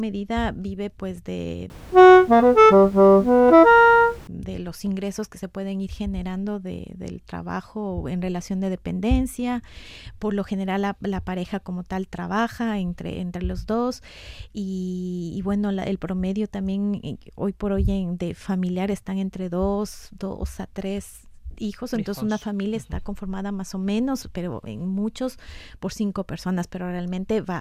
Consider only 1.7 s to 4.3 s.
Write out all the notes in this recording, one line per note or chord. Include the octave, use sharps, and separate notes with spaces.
F#4
A#3
B3
A4
G3
G3
B3
E4
A#4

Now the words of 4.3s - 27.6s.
de los ingresos que se pueden ir generando de, del trabajo en relación de dependencia. Por lo general la, pareja como tal trabaja entre, entre los dos y, bueno, el promedio también eh, hoy por hoy de familiar están entre dos, dos a tres hijos, entonces una familia está conformada más o menos, pero en muchos por cinco personas, pero realmente va,